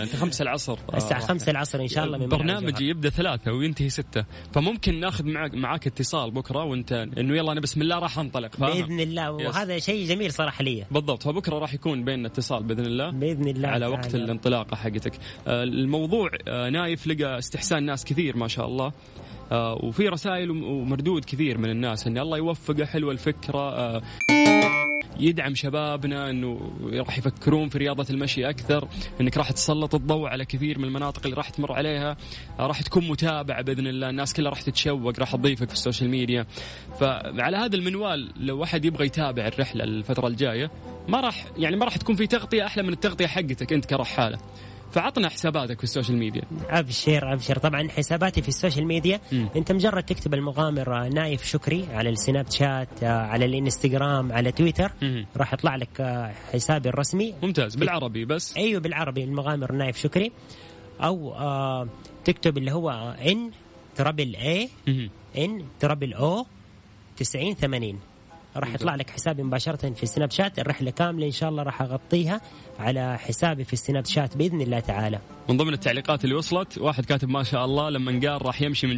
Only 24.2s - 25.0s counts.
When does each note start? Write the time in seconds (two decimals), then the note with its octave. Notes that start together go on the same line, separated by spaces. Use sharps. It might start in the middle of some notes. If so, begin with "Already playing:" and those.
24.21 D7
24.29 D4 C#7
24.46 G#3
24.51 D7
24.62 D3
24.73 C#7